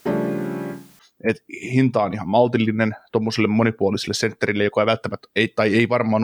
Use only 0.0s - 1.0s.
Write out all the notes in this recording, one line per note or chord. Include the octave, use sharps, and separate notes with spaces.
C#3 F3 G3 A3 C#4 D4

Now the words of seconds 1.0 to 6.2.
että hinta on ihan maltillinen tuommoiselle monipuoliselle sentterille, joka ei välttämättä, ei, tai ei varmaan